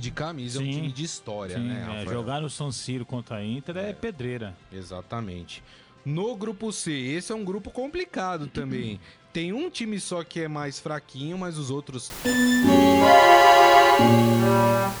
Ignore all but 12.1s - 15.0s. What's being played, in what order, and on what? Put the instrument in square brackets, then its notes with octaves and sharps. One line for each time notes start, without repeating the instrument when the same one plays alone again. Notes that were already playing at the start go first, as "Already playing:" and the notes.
[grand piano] B3 [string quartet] A6
[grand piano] F#2 A2 [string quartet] G4 G#4 C#5
[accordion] F4 B5 [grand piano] D#5
[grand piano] A#2
[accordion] G3